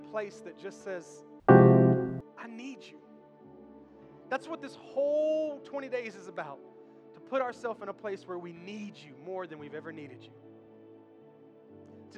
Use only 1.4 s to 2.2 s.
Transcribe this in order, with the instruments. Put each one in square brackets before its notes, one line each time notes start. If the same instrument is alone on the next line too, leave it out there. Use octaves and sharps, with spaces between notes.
[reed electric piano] C3 F3 G#3 E4 F#4 G4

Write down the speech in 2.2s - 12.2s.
I need you. That's what this whole 20 days is about. To put ourselves in a place where we need you more than we've ever needed you. To